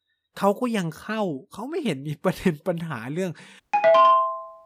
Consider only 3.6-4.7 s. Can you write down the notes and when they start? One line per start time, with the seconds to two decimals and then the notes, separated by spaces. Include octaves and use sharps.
3.73 G#5
3.84 E5
3.94 C6
4.05 C6